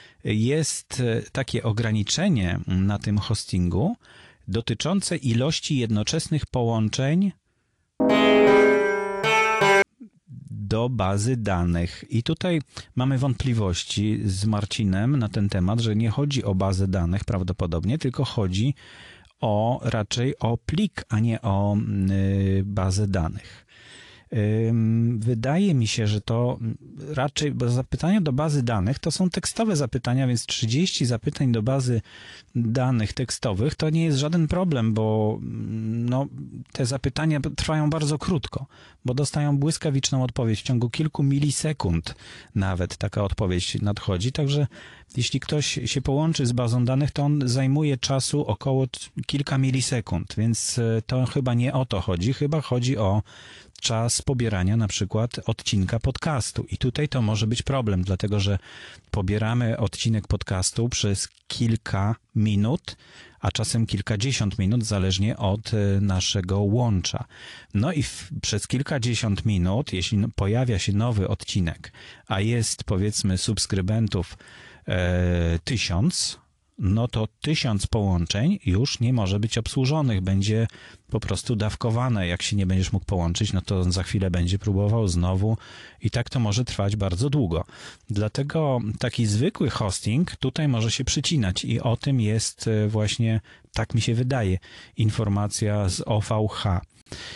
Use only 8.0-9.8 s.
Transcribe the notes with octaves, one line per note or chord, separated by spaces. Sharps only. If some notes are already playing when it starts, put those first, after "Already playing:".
Already playing: G2 E3 A3 C4 D#4
G#3
G3
A3
G3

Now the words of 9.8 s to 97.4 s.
do bazy danych. I tutaj mamy wątpliwości z Marcinem na ten temat, że nie chodzi o bazę danych prawdopodobnie, tylko chodzi o raczej o plik, a nie o y, bazę danych. Wydaje mi się, że to raczej, bo zapytania do bazy danych to są tekstowe zapytania, więc 30 zapytań do bazy danych tekstowych to nie jest żaden problem, bo no, te zapytania trwają bardzo krótko, bo dostają błyskawiczną odpowiedź w ciągu kilku milisekund nawet taka odpowiedź nadchodzi, także jeśli ktoś się połączy z bazą danych, to on zajmuje czasu około kilka milisekund, więc e, to chyba nie o to chodzi, chyba chodzi o czas pobierania na przykład odcinka podcastu. I tutaj to może być problem, dlatego że pobieramy odcinek podcastu przez kilka minut, a czasem kilkadziesiąt minut, zależnie od e, naszego łącza. No i w, przez kilkadziesiąt minut, jeśli pojawia się nowy odcinek, a jest powiedzmy subskrybentów e, tysiąc, no to tysiąc połączeń już nie może być obsłużonych, będzie po prostu dawkowane. Jak się nie będziesz mógł połączyć, no to za chwilę będzie próbował znowu i tak to może trwać bardzo długo. Dlatego taki zwykły hosting tutaj może się przycinać i o tym jest e, właśnie, tak mi się wydaje, informacja z OVH. E,